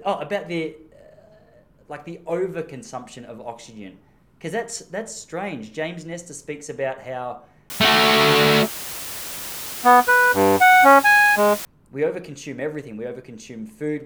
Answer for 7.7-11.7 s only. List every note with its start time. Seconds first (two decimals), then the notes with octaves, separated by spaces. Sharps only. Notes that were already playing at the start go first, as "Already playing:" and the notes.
7.81 A3 F#4
9.85 B3
10.08 B4
10.34 G2
10.61 F#5
10.84 C#4
11.04 G#5
11.37 G#3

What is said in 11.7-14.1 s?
we overconsume everything. We overconsume food.